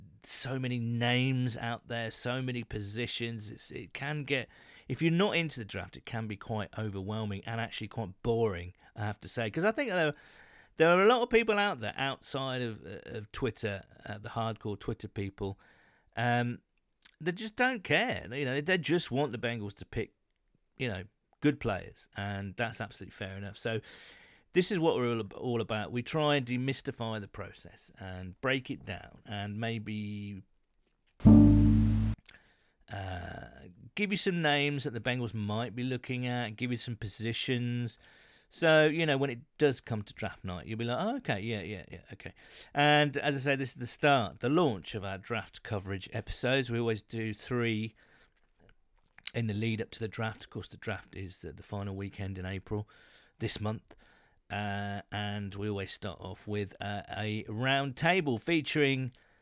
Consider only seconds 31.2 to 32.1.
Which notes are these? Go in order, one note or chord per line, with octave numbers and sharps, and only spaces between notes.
G#1 A3 D4